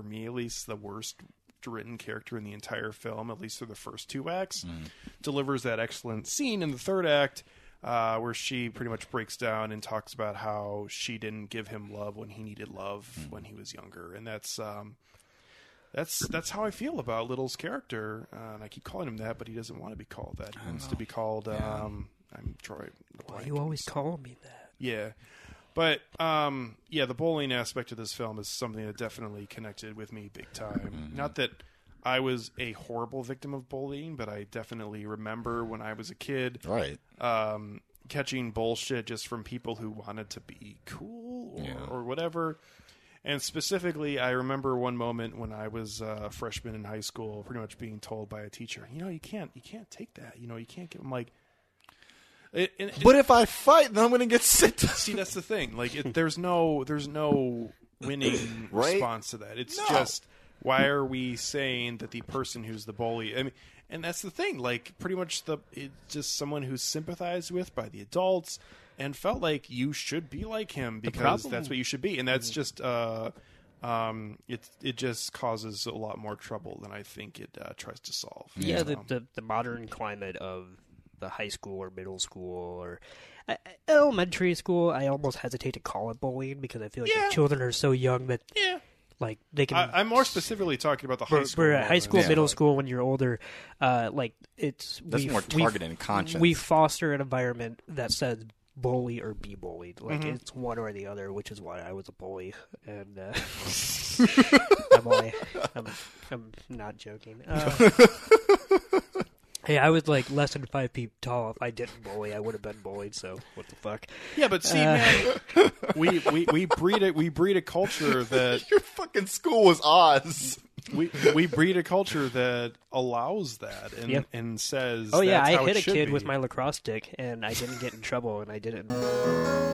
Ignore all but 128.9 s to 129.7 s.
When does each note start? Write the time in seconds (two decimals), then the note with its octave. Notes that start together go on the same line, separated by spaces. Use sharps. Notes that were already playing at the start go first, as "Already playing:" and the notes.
Already playing: B2
129.02 G#3
129.23 E2
129.45 C#4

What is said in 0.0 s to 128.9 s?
me at least, the worst written character in the entire film, at least for the first two acts. Delivers that excellent scene in the third act. Uh, where she pretty much breaks down and talks about how she didn't give him love when he needed love when he was younger, and that's um, that's that's how I feel about Little's character. Uh, and I keep calling him that, but he doesn't want to be called that. He wants to be called. Um, I'm Troy. Why you always call me that? Yeah. But um, yeah, the bullying aspect of this film is something that definitely connected with me big time. Not that I was a horrible victim of bullying, but I definitely remember when I was a kid Right. Um, catching bullshit just from people who wanted to be cool or, Yeah. or whatever. And specifically, I remember one moment when I was a freshman in high school, pretty much being told by a teacher, you know, you can't, you can't take that. You know, you can't get. I'm like, it, and- But if I fight, then I'm going to get sent see that's the thing like it, there's no there's no winning Right? response to that it's No. just why are we saying that the person who's the bully i mean and that's the thing like pretty much the it's just someone who's sympathized with by the adults and felt like you should be like him because problem- that's what you should be. And that's just uh um it it just causes a lot more trouble than i think it uh, tries to solve. Yeah, the, the the modern climate of the high school or middle school or uh, elementary school, I almost hesitate to call it bullying because I feel like Yeah. the children are so young that yeah like they can. I, i'm more specifically talking about the high we're, school we're high school, Yeah. middle school. When you're older, uh, like it's That's we, more targeted and conscious. We foster an environment that says bully or be bullied. Like Mm-hmm. it's one or the other, which is why I was a bully, and uh, I'm, only, I'm I'm not joking. Uh, hey, I was like less than five feet tall. If I didn't bully, I would have been bullied. So what the fuck? Yeah, but see, Uh, man, we, we, we breed a we breed a culture that Your fucking school was Oz. we we breed a culture that allows that and Yeah. and says. Oh yeah, that's I how hit a kid be. with my lacrosse stick, and I didn't get in trouble, and I did it in